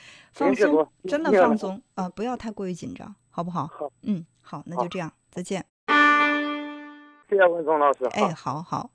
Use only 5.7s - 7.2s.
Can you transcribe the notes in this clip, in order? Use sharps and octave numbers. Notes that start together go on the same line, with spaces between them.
D4